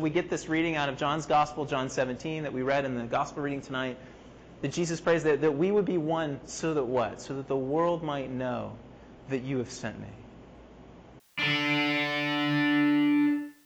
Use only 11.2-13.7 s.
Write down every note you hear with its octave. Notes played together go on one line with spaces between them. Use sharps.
D4 A4